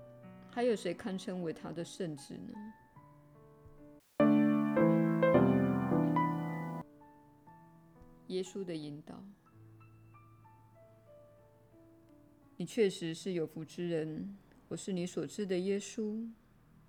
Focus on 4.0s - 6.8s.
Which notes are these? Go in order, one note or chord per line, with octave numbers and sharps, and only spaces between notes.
D3 A3 D4 D5
E3 A3 E4 C5
C5
F2 C3 G3 B3 F4 D5
E3 B3 D4 F4
B5